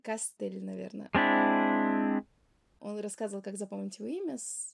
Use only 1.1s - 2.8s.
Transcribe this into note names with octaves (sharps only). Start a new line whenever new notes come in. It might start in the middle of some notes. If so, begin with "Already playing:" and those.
G#3 C4 D4 E4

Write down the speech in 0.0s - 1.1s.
Кастель, наверное.